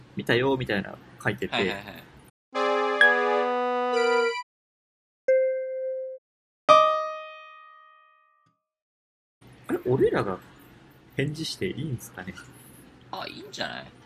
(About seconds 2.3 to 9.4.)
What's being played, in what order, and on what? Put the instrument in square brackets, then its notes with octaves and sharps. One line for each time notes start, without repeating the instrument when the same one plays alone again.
[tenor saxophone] C4 [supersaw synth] G#4 D5
[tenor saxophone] B3 [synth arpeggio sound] G#6
[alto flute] A#4 [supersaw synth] B5 D7
[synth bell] C5
[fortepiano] D#5 D6